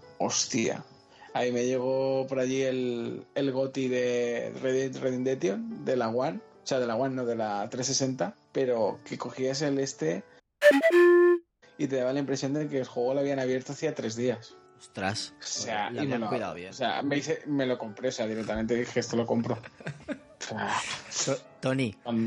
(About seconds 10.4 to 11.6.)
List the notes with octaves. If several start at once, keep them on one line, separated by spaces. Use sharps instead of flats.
D5
C#4
E5
F4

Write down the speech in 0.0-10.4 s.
hostia. Ahí me llegó por allí el, el GOTI de Red Redemption, de la One, o sea, de la One, no de la 360, pero que cogías el este